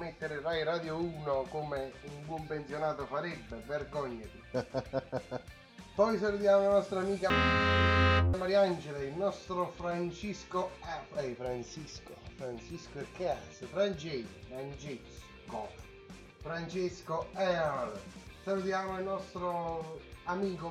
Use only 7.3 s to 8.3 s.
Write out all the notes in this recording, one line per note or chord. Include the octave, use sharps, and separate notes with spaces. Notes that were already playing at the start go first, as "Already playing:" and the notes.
Already playing: E2 G#3 C4 G#4 C5
F2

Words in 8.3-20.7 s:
Mariangela, il nostro Francisco, ah, eh, Francisco, Francisco e cazzo, Francesco, Francesco, Francesco Earl. Salutiamo il nostro amico